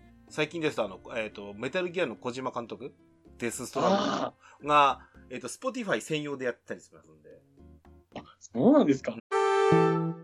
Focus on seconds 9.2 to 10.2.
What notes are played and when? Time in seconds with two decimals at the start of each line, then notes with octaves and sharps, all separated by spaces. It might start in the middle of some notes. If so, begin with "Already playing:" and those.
9.32 G4 A4
9.72 E3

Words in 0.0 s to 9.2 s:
最近ですと、あの、えっ、と、メタルギアの小島監督 デスストランあドが、えっ、と、Spotify 専用でやったりしますんで。あ、そうなんですかう。